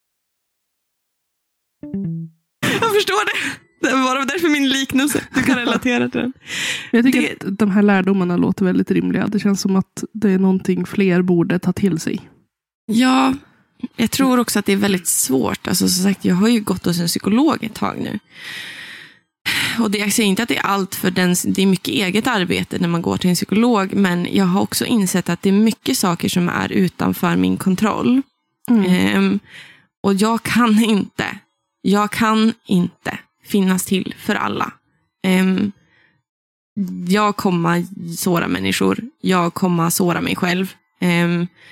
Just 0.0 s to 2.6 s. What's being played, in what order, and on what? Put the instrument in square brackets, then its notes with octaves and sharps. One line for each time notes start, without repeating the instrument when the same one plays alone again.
[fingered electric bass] D4
G3
E3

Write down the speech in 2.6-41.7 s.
Jag förstår det. Det var därför min liknelse. Du kan relatera till den. Jag tycker Det- att de här lärdomarna låter väldigt rimliga. Det känns som att det är någonting fler borde ta till sig. Ja, jag tror också att det är väldigt svårt. Alltså som sagt, jag har ju gått hos en psykolog ett tag nu. Och det, jag säger inte att det är allt för den, det är mycket eget arbete när man går till en psykolog, men jag har också insett att det är mycket saker som är utanför min kontroll. Ehm, och jag kan inte, jag kan inte finnas till för alla. Ehm, jag kommer såra människor, jag kommer såra mig själv. Ehm,